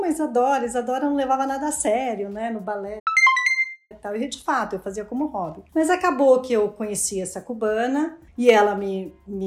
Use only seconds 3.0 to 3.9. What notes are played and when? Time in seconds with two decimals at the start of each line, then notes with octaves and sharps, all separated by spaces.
3.07 E6
3.17 C7
3.27 C6
3.36 B6
3.46 C7